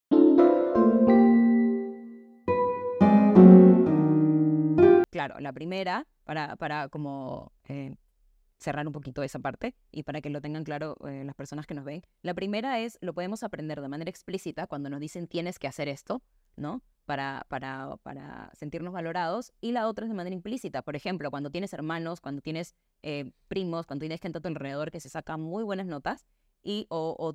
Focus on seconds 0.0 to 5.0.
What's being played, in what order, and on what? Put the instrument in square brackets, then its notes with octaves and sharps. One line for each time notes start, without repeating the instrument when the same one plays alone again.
[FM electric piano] C#4 D#4 F4 A4
F4 B4 C5 D5 E5 F5
A3 A#3 F4 C5
A#3 G4 B6
[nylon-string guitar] B4
G#3 C4 D5
F#3 A3 A#3 C4 F#4
D#3 D4
F4 G4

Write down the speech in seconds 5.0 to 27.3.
claro, la primera, para, para como eh, cerrar un poquito esa parte y para que lo tengan claro eh, las personas que nos ven, la primera es, lo podemos aprender de manera explícita cuando nos dicen tienes que hacer esto, ¿no? para, para, para sentirnos valorados, y la otra es de manera implícita. Por ejemplo, cuando tienes hermanos, cuando tienes eh, primos, cuando tienes gente a tu alrededor que se saca muy buenas notas y o,